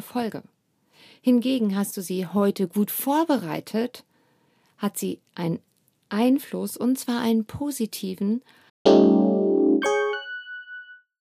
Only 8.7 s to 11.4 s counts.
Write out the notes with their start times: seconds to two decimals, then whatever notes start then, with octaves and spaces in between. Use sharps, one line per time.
8.85 G3 A3 C#4 D#4 F4 G4
9.82 G#4 C#5 C#6 G6
10.13 F#6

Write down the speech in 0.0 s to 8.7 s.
Folge. Hingegen hast du sie heute gut vorbereitet, hat sie einen Einfluss, und zwar einen positiven,